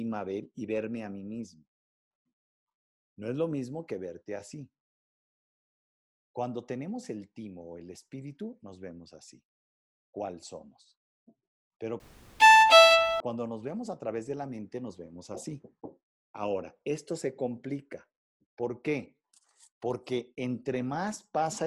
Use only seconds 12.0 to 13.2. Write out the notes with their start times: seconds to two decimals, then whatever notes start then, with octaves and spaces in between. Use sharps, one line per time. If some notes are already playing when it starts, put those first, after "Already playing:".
12.40 A5
12.70 E5